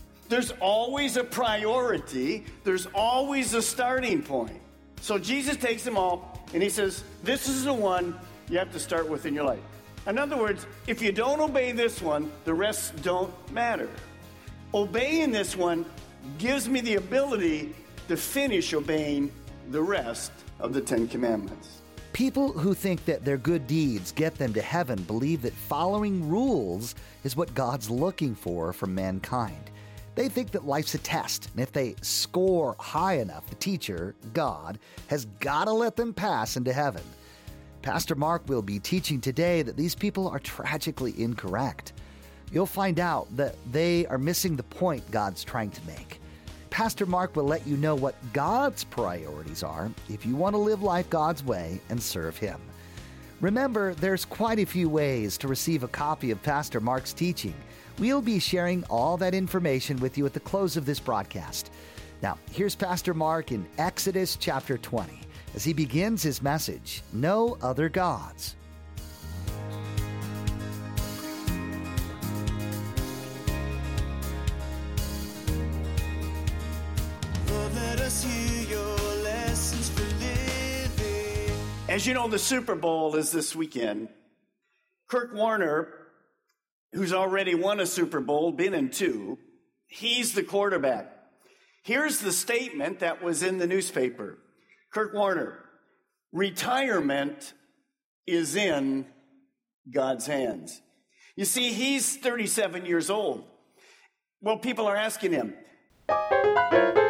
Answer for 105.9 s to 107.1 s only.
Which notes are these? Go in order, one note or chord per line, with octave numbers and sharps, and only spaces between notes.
D#5 G#5 D6
G4 C5 C#5
G#4
F5 B5 F#6
E4 F4 A#4 C5 C#5
G#4 A4 C5